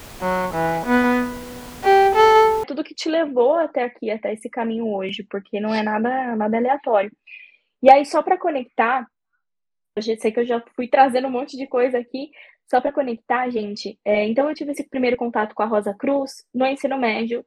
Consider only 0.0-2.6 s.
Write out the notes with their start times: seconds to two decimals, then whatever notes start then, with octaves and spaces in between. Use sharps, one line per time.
0.22 F#3
0.54 E3
0.87 B3
1.84 G4
2.16 A4